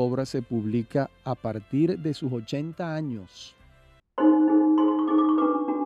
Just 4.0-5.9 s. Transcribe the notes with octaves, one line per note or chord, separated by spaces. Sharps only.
D#4 G#4 C5 C6
D#4 G#4 C5
D#4 G#4 C5 C6
C6
C#6
D#4 G#4 C5 D6
D6
C#6
D4 F#4 B4 D6
D4 F#4